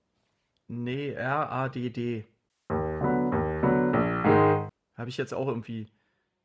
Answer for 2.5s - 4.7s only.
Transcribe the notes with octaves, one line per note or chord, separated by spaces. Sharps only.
D#2
D3 F#3 B3
D#2
D3 F#3 B3
A#1
G#2 D#3 G#3